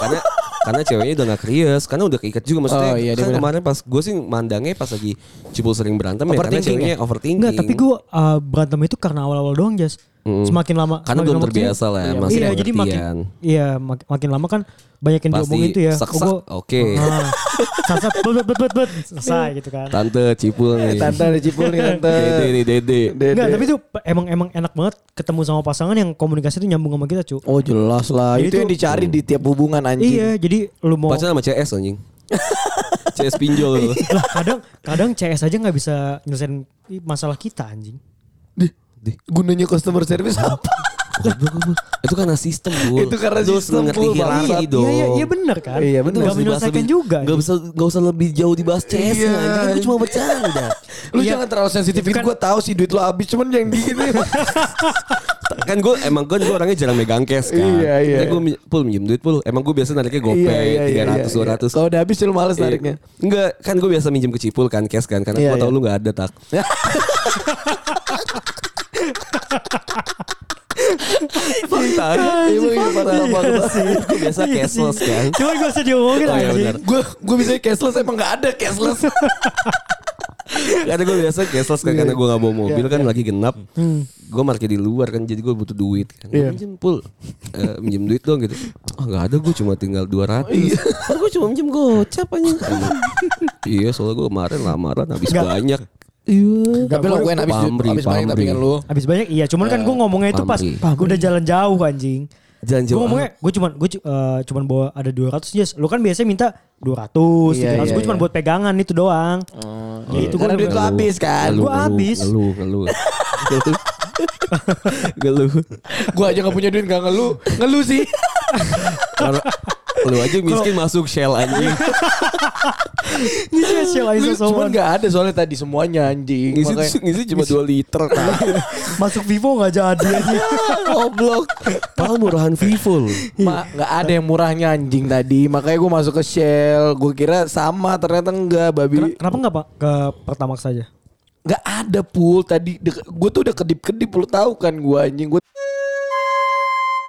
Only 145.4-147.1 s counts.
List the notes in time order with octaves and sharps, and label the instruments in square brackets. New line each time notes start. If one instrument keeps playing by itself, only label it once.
[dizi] C#5
[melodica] C6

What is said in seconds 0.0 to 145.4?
karena karena ceweknya udah gak krius karena udah keikat juga maksudnya Oh, iya, kan bener. kemarin pas gue sih mandangnya pas lagi cipul sering berantem ya karena Overthinking ceweknya ya? overthinking Enggak, tapi gue uh, berantem itu karena awal-awal doang, Jas. Mm. Semakin lama Karena semakin belum lama terbiasa lah ya, Iya, masih Iya, jadi makin iya mak- makin lama kan banyak yang diomongin tuh ya. gua- oke. Ah, Sak-sak bet bet bet bet bet selesai gitu kan. tante cipul nih Tante ada cipul nih tante. dede nih dede Dede. Enggak, tapi tuh emang emang enak banget ketemu sama pasangan yang komunikasi tuh nyambung sama kita, cu. Oh jelas lah. Jadi itu yang dicari di tiap hubungan anjing. Iya, jadi lu mau pacaran sama CS anjing CS pinjol lah kadang kadang CS aja nggak bisa nyelesain masalah kita anjing. Dih, gunanya customer service apa? Goblok, itu karena sistem bu Itu karena Lu sistem, ngerti hierarki dong Iya, iya, iya bener kan? Iya, bener. Gak menyelesaikan juga. Gak usah gak usah lebih jauh dibahas CS Iya. anjing kan gue cuma bercanda Lu Iya. jangan terlalu sensitif Itu kan- gue tahu sih duit lu habis cuman yang di gitu. kan gue emang kan gue orangnya jarang megang cash kan. Iya, iya. gue pul minjem duit pul. Emang gue biasa nariknya gopay tiga ratus dua ratus. Kalau udah habis lu males Iya. nariknya. Enggak, kan gue biasa minjem ke Cipul kan cash kan karena Iya, gue tau iya. lu gak ada tak. Fakta. Iya, iya, parah banget. Gue biasa cashless kan. Cuma gak usah diomongin Oh, iya, benar. Gue gue bisa cashless emang nggak ada cashless. Karena gue biasa cashless kan karena gue gak bawa mobil Iya, kan lagi genap. Gue parkir di luar kan jadi gue butuh duit kan. Iya. Minjem pul. Eh, minjem duit dong gitu. Oh gak ada gue cuma tinggal 200. Iya. Kan gue cuma minjem gocap aja. iya soalnya gue kemarin lamaran habis Nggak. banyak. Iya. Tapi lo gue habis Pamri, habis banyak tapi kan lu. Habis banyak iya, cuman kan gue ngomongnya itu pas gue udah jalan jauh anjing. Gue jauh. ngomongnya gue cuman gue cuman bawa ada 200 Jas. Lu kan biasanya minta 200, Iya, 300. iya, gue cuman iya. buat pegangan itu doang. Ya itu karena gua duit lu ngeluh. habis kan. Ngeluh, habis. Ngeluh, ngeluh. Ngeluh. Gue aja gak punya duit gak ngeluh. Ngeluh sih. Lu aja miskin masuk shell anjing. Iya, Shell Cuman Soman. gak ada soalnya tadi semuanya anjing. Ngisi, Makanya- ngisi cuma 2 liter. Masuk Vivo gak jadi anjing. Goblok. Padahal murahan Vivo loh. Ma, nggak ada yang murahnya anjing tadi makanya gue masuk ke Shell gue kira sama ternyata enggak babi Kenapa enggak Pak ke Pertamax saja? Nggak ada pul tadi gue tuh udah kedip kedip lu tahu kan gue anjing gue